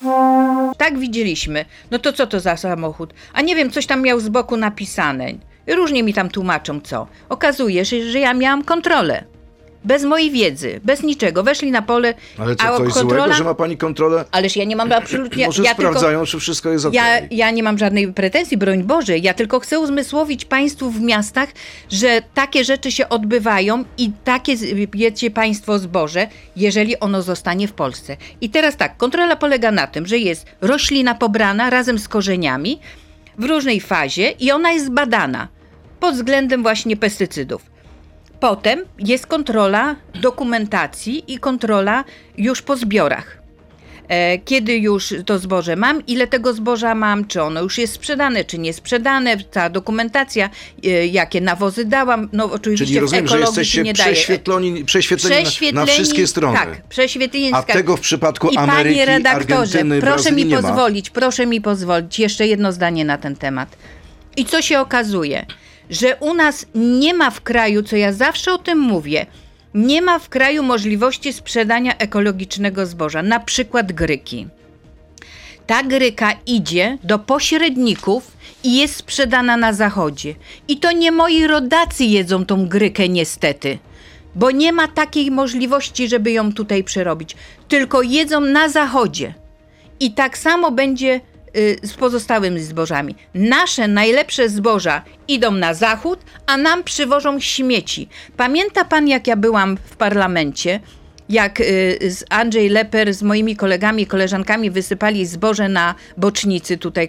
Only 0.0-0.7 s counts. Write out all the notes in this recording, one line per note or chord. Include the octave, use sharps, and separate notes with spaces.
C4